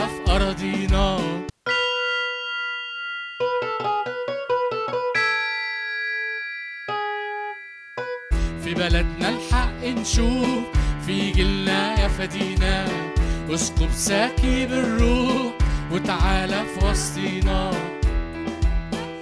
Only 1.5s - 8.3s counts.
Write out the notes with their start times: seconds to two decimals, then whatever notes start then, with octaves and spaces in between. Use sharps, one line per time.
1.66 B4 F6 B6 F7
3.40 B4
3.62 A4
3.80 A4
3.84 G#4
4.06 B4
4.28 C#5
4.50 B4
4.71 A4
4.88 C#5
4.93 B4
5.15 A4 G#6 B6 D7
6.88 G#4
7.98 B4